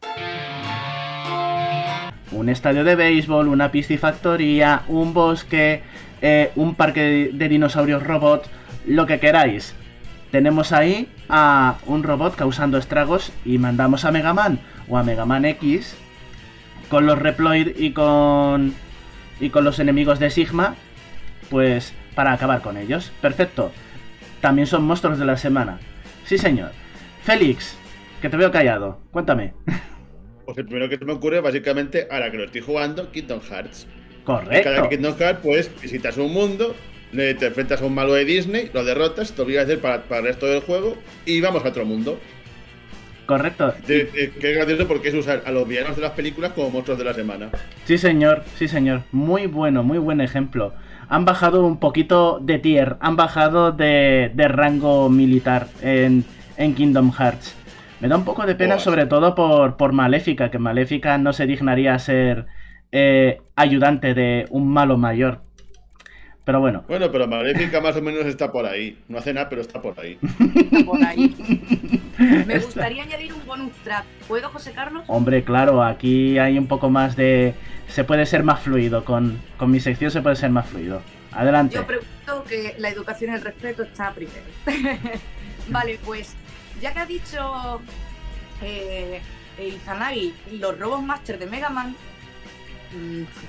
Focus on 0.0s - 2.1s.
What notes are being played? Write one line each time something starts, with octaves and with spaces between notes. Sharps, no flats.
A4 F5 A5
F3
D3
C#3
G#2
A2 C#5 F5 A5
C#3
D3
F4 A4 F5
D3
C#3
D3
F#3
F3 C#5 F5 B5 D6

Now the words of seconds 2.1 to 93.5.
Un estadio de béisbol, una piscifactoría, un bosque, eh, un parque de dinosaurios robot, lo que queráis. Tenemos ahí a un robot causando estragos y mandamos a Mega Man o a Mega Man X con los Reploid y con y con los enemigos de Sigma, pues para acabar con ellos. Perfecto. También son monstruos de la semana. Sí, señor. Félix, que te veo callado. Cuéntame. Pues el primero que se me ocurre, básicamente, ahora que lo estoy jugando, Kingdom Hearts. Correcto. Cada Kingdom Hearts, pues visitas un mundo, te enfrentas a un malo de Disney, lo derrotas, te obligas a hacer para, para el resto del juego y vamos a otro mundo. Correcto. De, de, qué gracioso porque es usar a los villanos de las películas como monstruos de la semana. Sí, señor, sí, señor. Muy bueno, muy buen ejemplo. Han bajado un poquito de tier, han bajado de, de rango militar en, en, Kingdom Hearts. Me da un poco de pena, oh, sobre todo por, por Maléfica, que Maléfica no se dignaría a ser eh, ayudante de un malo mayor. Pero bueno. Bueno, pero Maléfica más o menos está por ahí. No hace nada, pero está por ahí. Está por ahí. Me gustaría añadir un bonus track. ¿Puedo, José Carlos? Hombre, claro, aquí hay un poco más de. Se puede ser más fluido. Con, con mi sección se puede ser más fluido. Adelante. Yo pregunto que la educación y el respeto está primero. vale, pues ya que ha dicho eh, Izanagi los robos master de Mega Man, mmm,